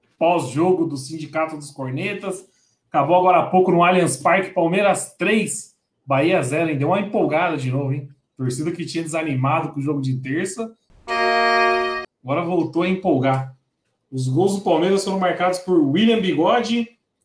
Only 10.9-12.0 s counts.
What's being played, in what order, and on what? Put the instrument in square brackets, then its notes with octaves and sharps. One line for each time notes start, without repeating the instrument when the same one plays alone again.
[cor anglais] A#3 [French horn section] F#4 [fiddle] D#5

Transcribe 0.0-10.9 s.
pós-jogo do Sindicato dos Cornetas. Acabou agora há pouco no Allianz Parque, Palmeiras 3, Bahia 0. Hein? Deu uma empolgada de novo, hein? Torcida que tinha desanimado com o jogo de terça,